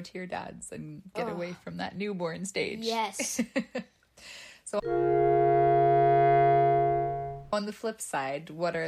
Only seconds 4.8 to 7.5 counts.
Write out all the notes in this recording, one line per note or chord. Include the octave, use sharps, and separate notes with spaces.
C#3 F4 G#4 A#4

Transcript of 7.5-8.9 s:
on the flip side, what are